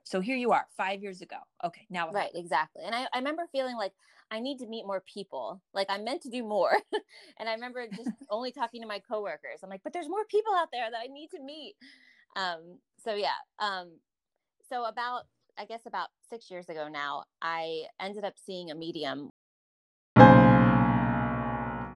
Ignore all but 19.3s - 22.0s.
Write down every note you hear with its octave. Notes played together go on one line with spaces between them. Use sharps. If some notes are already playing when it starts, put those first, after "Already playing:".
B1 A#2 C#3 C5 G#5